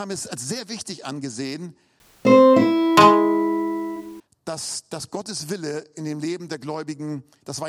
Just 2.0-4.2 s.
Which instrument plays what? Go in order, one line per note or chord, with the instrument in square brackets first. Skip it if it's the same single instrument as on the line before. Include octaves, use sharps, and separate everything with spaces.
[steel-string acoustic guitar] C4 C5
E4
[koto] G#3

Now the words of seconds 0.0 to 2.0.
haben es als sehr wichtig angesehen,